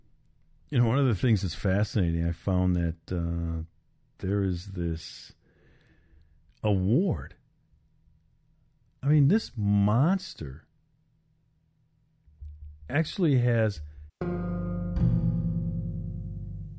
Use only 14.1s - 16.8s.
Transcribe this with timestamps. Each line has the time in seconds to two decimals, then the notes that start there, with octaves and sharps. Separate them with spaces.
14.21 G1 F3
14.96 A#2 E3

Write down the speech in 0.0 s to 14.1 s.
you know, one of the things that's fascinating, I found that uh, there is this award. I mean, this monster actually has